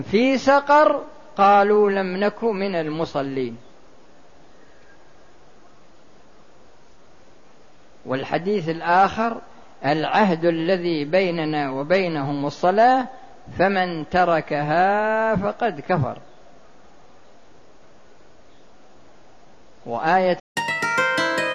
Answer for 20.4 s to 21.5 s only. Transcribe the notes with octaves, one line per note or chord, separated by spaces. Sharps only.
A#5
E5
A#4
C5
E4
D#5